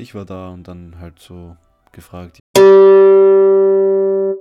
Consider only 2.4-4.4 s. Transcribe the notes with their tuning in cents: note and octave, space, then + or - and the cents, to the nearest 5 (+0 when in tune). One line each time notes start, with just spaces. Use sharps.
G3 -15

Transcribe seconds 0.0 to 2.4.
ich war da und dann halt so gefragt,